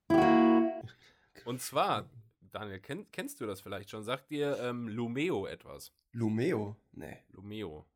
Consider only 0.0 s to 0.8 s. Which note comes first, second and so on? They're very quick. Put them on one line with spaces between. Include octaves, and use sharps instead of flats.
E4 G4 F#4 A#3